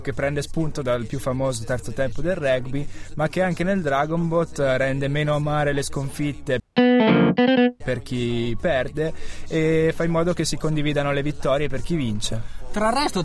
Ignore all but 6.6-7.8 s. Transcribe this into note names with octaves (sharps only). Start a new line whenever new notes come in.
B3
A3
F#2 D3 F3 A#3
B3
C4
B3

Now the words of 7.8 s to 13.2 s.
per chi perde e fa in modo che si condividano le vittorie per chi vince. Tra il resto,